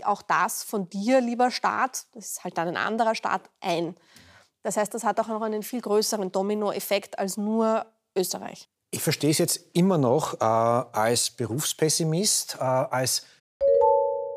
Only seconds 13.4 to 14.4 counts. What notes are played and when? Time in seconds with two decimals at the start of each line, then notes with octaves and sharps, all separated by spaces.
13.61 C#5
13.68 A#4
13.74 B4
13.81 A5
13.88 C#5